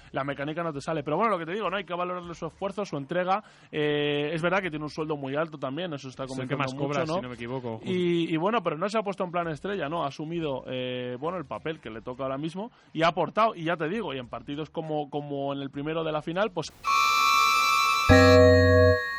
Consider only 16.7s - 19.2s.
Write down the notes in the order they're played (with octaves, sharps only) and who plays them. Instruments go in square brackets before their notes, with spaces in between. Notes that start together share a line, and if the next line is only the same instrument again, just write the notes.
[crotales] C#6 [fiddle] D6 E6
[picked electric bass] F#2 C4 [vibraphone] B4 D#5 [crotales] G#6 A#6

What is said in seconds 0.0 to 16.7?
la mecánica no te sale. Pero bueno, lo que te digo, ¿no? Hay que valorarle su esfuerzo, su entrega. Eh, es verdad que tiene un sueldo muy alto también, eso está Es el que más mucho, cobra, ¿no? si no me equivoco. Y, y bueno, pero no se ha puesto en plan estrella, ¿no? Ha asumido, eh, bueno, el papel que le toca ahora mismo y ha aportado, y ya te digo, y en partidos como, como en el primero de la final, pues